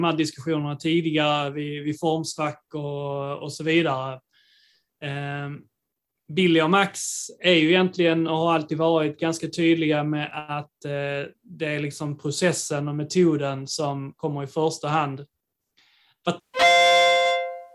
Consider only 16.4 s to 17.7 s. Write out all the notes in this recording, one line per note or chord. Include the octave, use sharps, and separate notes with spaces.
C5 F5